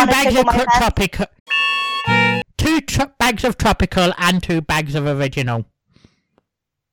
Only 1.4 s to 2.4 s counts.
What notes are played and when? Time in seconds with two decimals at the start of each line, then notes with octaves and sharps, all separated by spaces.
1.50 C#6 A6 E7 F7
2.07 A#2 F#3 A#3 A#4 B4 G#5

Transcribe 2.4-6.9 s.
two tro- bags of tropical and two bags of original.